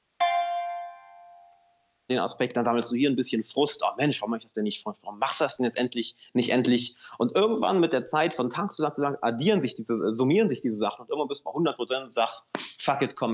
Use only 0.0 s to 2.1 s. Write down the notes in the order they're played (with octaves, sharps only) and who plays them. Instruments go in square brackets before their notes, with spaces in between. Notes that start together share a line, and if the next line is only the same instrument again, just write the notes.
[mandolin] F5 G5 A5 C6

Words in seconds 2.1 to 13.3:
den Aspekt, dann sammelst du hier ein bisschen Frust. Oh Mensch, warum mach ich das denn nicht? Warum machst du das denn jetzt endlich, nicht endlich? Und irgendwann mit der Zeit, von Tag zu Tag zu Tag, addieren sich diese, summieren sich diese Sachen und irgendwann bist du bei 100 Prozent und sagst, fuck it, komm,